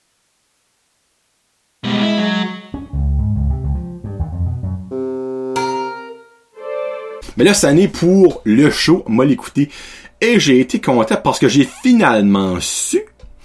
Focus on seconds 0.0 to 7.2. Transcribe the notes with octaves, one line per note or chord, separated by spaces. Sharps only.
B2 G3 G#3
E4
F#3
C#4
C#2
G#2
C#2
C3
C#2
F3
G2
D#2
F2
B2
F#2
C3
A#4
A4 C5 D5